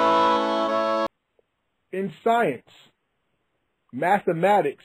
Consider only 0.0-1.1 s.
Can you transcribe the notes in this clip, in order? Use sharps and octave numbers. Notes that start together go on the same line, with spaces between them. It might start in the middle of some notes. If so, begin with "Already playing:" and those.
Already playing: A3 C#4 E4 B4
A3 E4 C#5